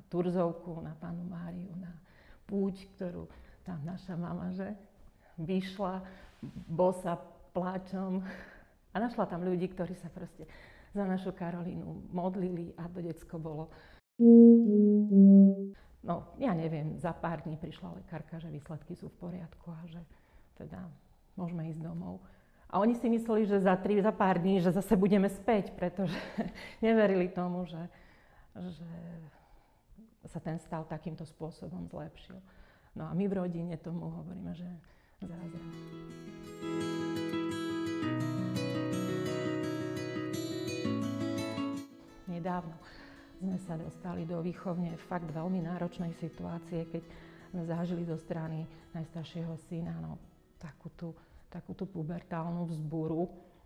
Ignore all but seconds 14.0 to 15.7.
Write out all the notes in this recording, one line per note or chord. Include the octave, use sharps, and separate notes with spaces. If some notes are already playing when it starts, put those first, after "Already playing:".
A#3
G#3
G3